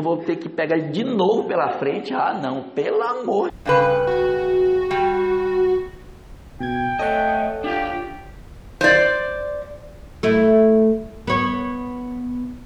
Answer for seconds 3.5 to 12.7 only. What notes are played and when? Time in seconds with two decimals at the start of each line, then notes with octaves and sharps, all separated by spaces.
3.65 G2 C#3 B4
4.07 F#4
4.91 G3
6.60 B2 G5 G#6
6.99 A3 A4 C#5 D#5 F#5
7.64 D4 F4 G4
8.81 C5 D5
10.23 A3 E4
11.27 B3 C#5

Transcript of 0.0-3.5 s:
eu vou ter que pegar ele de novo pela frente? Ah, não, pelo amor